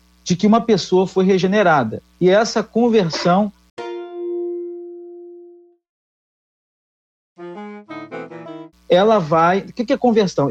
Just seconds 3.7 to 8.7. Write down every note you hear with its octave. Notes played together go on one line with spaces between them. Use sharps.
F4 A#4
F3
G#3
A2 D3 D#4 E4
B2 E3 A3 B3 C4 F#4
A#2 E3
D#3 E4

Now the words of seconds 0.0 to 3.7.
de que uma pessoa foi regenerada. E essa conversão,